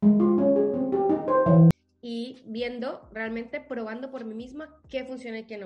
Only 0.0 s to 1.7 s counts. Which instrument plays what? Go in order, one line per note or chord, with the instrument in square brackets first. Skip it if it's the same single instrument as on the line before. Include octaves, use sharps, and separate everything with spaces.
[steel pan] G#3
F4
C#4
G#4
C4
G4
D#4
C5
E3